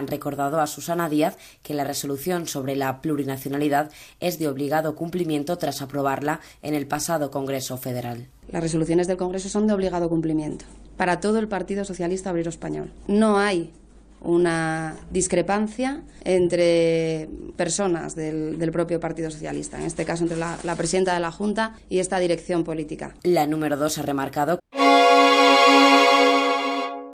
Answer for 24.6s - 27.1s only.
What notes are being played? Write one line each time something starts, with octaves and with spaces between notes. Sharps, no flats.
C#4 G#4 B4 F5 C#6 F6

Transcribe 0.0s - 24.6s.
han recordado a Susana Díaz que la resolución sobre la plurinacionalidad es de obligado cumplimiento tras aprobarla en el pasado Congreso Federal. Las resoluciones del Congreso son de obligado cumplimiento para todo el Partido Socialista Obrero Español. No hay una discrepancia entre personas del, propio Partido Socialista, en este caso entre la, presidenta de la Junta y esta dirección política. La número dos ha remarcado